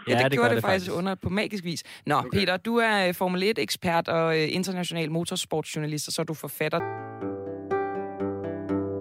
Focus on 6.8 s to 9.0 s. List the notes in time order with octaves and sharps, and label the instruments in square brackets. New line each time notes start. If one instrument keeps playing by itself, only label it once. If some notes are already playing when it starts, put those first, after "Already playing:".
Already playing: [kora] A2 G4 A4
C#4
G2
E3
C#4 G4
G3
G2
E3
G2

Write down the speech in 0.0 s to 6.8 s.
Ja, det, det gjorde det, det faktisk under på magisk vis. Nå, okay. Peter, du er øh, Formel 1-ekspert og øh, international motorsportsjournalist, og så er du forfatter